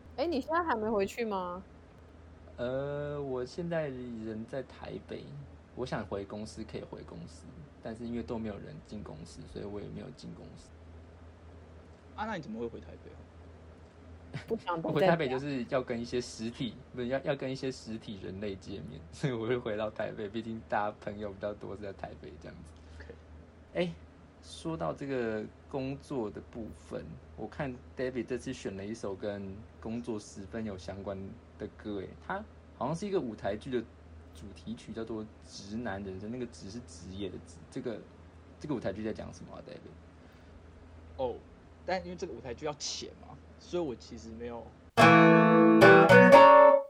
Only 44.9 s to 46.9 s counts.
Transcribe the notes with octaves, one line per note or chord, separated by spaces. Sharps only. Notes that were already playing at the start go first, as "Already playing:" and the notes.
E3 A3 A#3
E3 G3 A3 A#3
F#3 B3
C#4 D4 A4 A#5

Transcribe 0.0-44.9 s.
哎、欸，你现在还没回去吗？呃，我现在人在台北，我想回公司可以回公司，但是因为都没有人进公司，所以我也没有进公司。啊，那你怎么会回台北？不想回台北就是要跟一些实体，不是要要跟一些实体人类见面， 所以我会回到台北。毕竟大家朋友比较多是在台北这样子。OK，哎，说到这个工作的部分，我看 David 这次选了一首跟工作十分有相关 的歌，哎，他好像是一个舞台剧的主题曲叫做《直男人生》，那个“直”是职业的“职”。这个 这个舞台剧在讲什么啊，David？哦，但因为这个舞台剧要钱嘛，所以我其实没有